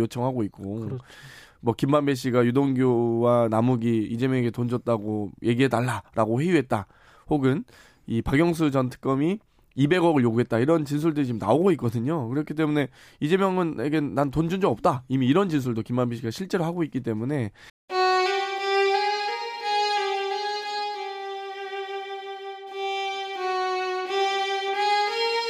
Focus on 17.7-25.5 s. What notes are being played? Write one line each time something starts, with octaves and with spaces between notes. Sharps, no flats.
F#4
G4
G4
G#4
A#4
G#4
G4
G#4
G#4
G4
G4
F#4
G4
G#4
A#4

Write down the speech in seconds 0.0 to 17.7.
요청하고 있고. 그렇죠. 뭐 김만배 씨가 유동규와 남욱이 이재명에게 돈 줬다고 얘기해 달라라고 회유했다. 혹은 이 박영수 전 특검이 200억을 요구했다 이런 진술들이 지금 나오고 있거든요. 그렇기 때문에 이재명은에게 난 돈 준 적 없다 이미 이런 진술도 김만비 씨가 실제로 하고 있기 때문에